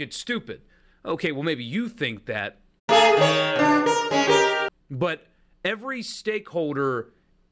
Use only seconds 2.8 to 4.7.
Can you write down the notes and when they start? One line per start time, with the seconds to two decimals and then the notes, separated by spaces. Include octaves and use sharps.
2.89 A3 G#4 A4
3.17 D#3 C#5
3.56 B2 D4
3.86 A#4
4.11 G#3 C#4
4.27 G4 A#4